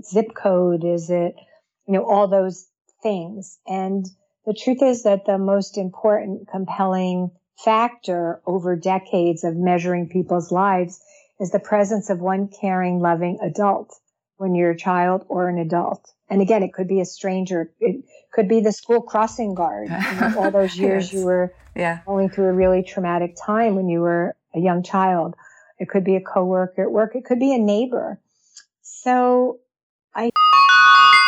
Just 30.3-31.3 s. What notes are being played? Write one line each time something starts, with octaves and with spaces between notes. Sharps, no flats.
D#6
C#6
F#6
D#6
C7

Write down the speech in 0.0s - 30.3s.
zip code? Is it, you know, all those things? And the truth is that the most important, compelling factor over decades of measuring people's lives is the presence of one caring, loving adult when you're a child or an adult. And again, it could be a stranger. It could be the school crossing guard. You know, all those years yes. you were yeah. going through a really traumatic time when you were a young child. It could be a coworker at work. It could be a neighbor. So I